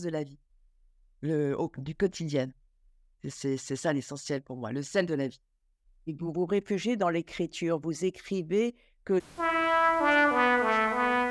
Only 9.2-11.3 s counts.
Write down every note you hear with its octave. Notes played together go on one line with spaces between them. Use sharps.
E4
D4
B3
A3
B3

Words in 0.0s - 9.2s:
de la vie, le, du quotidien. C'est ça l'essentiel pour moi, le sel de la vie. Vous vous réfugiez dans l'écriture. Vous écrivez que